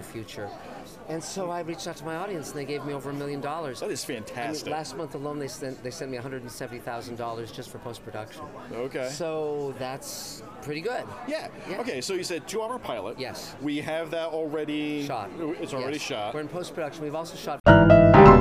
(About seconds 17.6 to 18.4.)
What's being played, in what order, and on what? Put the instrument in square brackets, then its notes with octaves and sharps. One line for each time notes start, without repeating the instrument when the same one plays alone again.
[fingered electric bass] G1 G#2 E3 [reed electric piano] D5 E5 A#5 [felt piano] F6 F#6
[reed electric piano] D#5 [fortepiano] E5
[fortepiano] C#2 G3 [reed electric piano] D3 A#5 [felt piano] G4
[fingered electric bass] D#1 B2 [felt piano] C6 E6